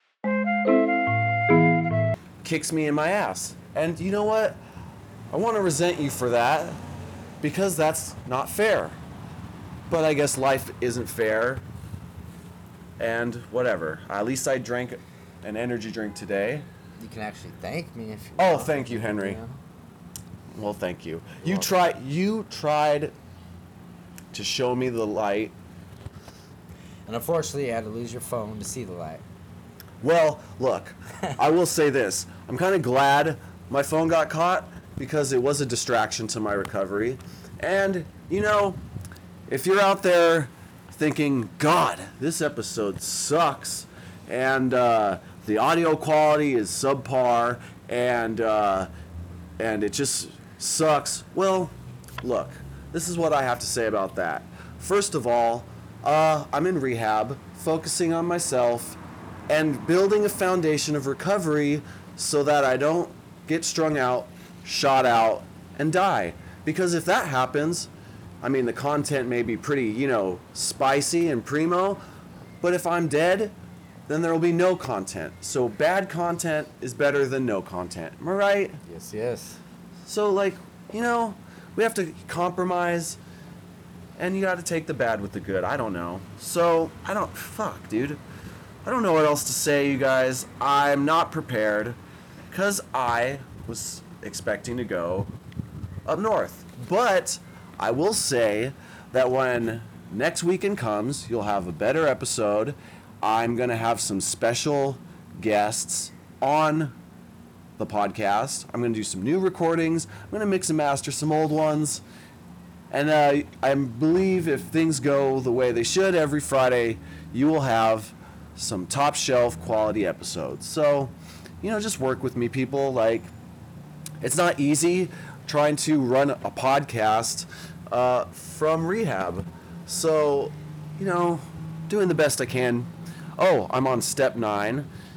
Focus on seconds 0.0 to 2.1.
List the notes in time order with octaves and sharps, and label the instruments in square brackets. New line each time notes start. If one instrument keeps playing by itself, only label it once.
[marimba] G#3 [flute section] C5
[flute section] F5
[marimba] C4 E4 A4 C5 [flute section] E5
[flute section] F5
[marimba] A2
E3 B3 E4 G#4
[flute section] F5
[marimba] A2 [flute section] E5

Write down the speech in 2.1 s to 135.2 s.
kicks me in my ass. And you know what? I want to resent you for that because that's not fair. But I guess life isn't fair. And whatever. At least I drank an energy drink today. You can actually thank me if you Oh, want, thank you, Henry. know? Well, thank you. You welcome. tried. You tried to show me the light. And unfortunately, you had to lose your phone to see the light. Well, look, I will say this. I'm kind of glad my phone got caught because it was a distraction to my recovery. And, you know, if you're out there thinking, God, this episode sucks, and uh, the audio quality is subpar, and, uh, and it just sucks, well, look, this is what I have to say about that. First of all, uh, I'm in rehab, focusing on myself and building a foundation of recovery so that I don't get strung out, shot out, and die. Because if that happens, I mean, the content may be pretty, you know, spicy and primo, but if I'm dead, then there will be no content. So bad content is better than no content. Am I right? Yes, yes. So, like, you know, we have to compromise, and you got to take the bad with the good. I don't know. So, I don't. Fuck, dude. I don't know what else to say, you guys. I'm not prepared, because I was expecting to go up north. But I will say that when next weekend comes, you'll have a better episode. I'm going to have some special guests on the podcast. I'm going to do some new recordings. I'm going to mix and master some old ones. And uh, I believe if things go the way they should, every Friday you will have some top shelf quality episodes. So, you know, just work with me, people. Like, it's not easy trying to run a podcast uh, from rehab. So, you know, doing the best I can. Oh, I'm on step nine,